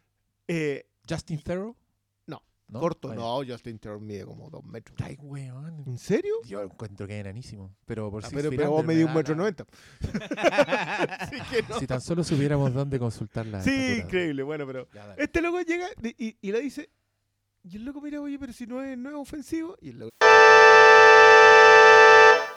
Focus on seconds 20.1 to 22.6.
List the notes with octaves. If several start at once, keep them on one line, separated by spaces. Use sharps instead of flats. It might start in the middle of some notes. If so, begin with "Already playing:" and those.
A4 B4 D5 E5 G5 A5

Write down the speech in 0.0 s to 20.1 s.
Eh, Justin Theroux. no, ¿No? corto, no, Justin Theroux mide como dos metros. Ay, weón. ¿En serio? Yo encuentro que es enanísimo. Pero por Ah, si pero, pero vos medís un metro noventa. No. Si tan solo supiéramos dónde consultar la. Sí, increíble. Bueno, pero Ya, este loco llega y, y le dice, y el loco mira, oye, pero si no es, no es ofensivo, y el loco